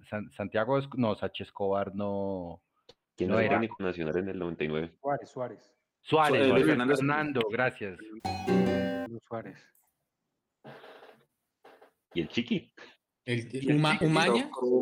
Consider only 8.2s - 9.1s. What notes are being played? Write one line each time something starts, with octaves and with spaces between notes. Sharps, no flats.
F#5 G#5
B2 F#3 C4 D4 F4 G4
C4 B4 D5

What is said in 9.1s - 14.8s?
Suárez. ¿Y el Chiqui? El, Umaña.